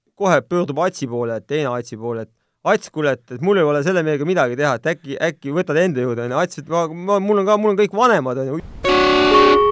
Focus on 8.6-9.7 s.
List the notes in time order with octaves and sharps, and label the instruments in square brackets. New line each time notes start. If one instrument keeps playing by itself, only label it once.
[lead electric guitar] D4 C#5 [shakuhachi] F#4
[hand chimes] G#4 C#6